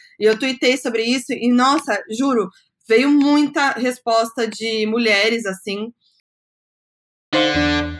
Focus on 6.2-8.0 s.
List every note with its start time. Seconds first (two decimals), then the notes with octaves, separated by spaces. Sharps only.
7.33 D3 D#4 C5 F5
7.55 E2 D4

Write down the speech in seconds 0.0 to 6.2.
e eu tuitei sobre isso, e nossa, juro, veio muita resposta de mulheres, assim,